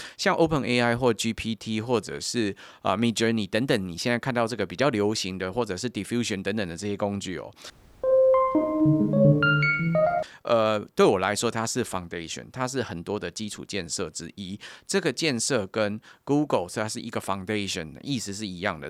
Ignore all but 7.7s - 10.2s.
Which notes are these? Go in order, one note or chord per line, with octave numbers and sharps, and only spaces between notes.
C5
C6
D#4
D3
G#3
C#5
D3
F6
C#7
E3
D#5
F5